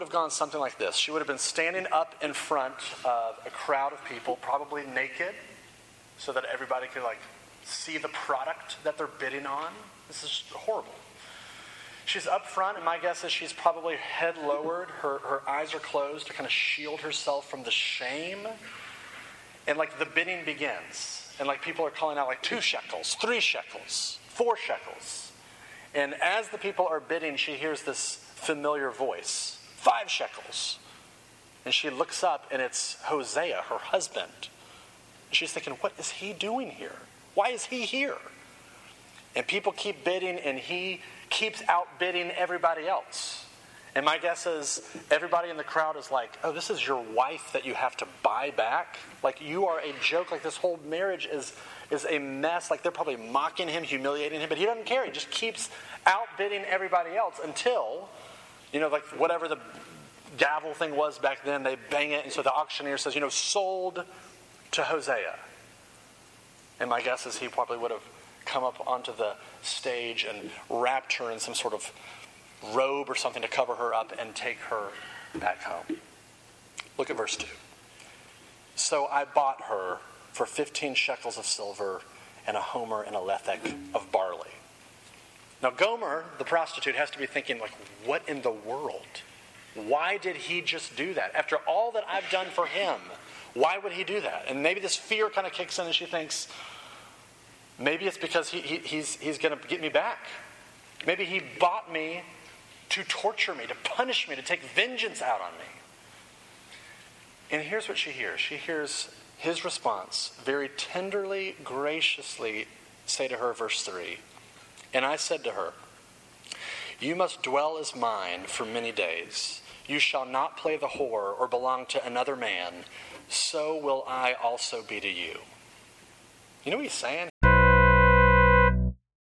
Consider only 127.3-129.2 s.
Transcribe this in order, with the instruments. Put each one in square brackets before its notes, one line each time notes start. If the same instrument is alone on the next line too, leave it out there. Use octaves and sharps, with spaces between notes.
[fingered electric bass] B1 [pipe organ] B4 C5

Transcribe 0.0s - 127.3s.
have gone something like this. She would have been standing up in front of a crowd of people, probably naked, so that everybody could like see the product that they're bidding on. This is horrible. She's up front, and my guess is she's probably head lowered. Her, her eyes are closed to kind of shield herself from the shame. And like the bidding begins. And like people are calling out like two shekels, three shekels, four shekels. And as the people are bidding, she hears this familiar voice five shekels. And she looks up, and it's Hosea, her husband. And she's thinking, what is he doing here? Why is he here? And people keep bidding, and he keeps outbidding everybody else. And my guess is everybody in the crowd is like, oh, this is your wife that you have to buy back? Like, you are a joke. Like, this whole marriage is, is a mess. Like, they're probably mocking him, humiliating him, but he doesn't care. He just keeps outbidding everybody else until, you know, like whatever the gavel thing was back then, they bang it. And so the auctioneer says, you know, sold to Hosea. And my guess is he probably would have come up onto the stage and wrapped her in some sort of robe or something to cover her up and take her back home. Look at verse 2. So I bought her for 15 shekels of silver and a homer and a lethek of barley. Now, Gomer, the prostitute, has to be thinking, like, what in the world? Why did he just do that? After all that I've done for him, why would he do that? And maybe this fear kind of kicks in and she thinks, maybe it's because he, he, he's, he's going to get me back. Maybe he bought me to torture me, to punish me, to take vengeance out on me. And here's what she hears she hears his response very tenderly, graciously say to her, verse 3 And I said to her, You must dwell as mine for many days. You shall not play the whore or belong to another man. So will I also be to you. You know what he's saying?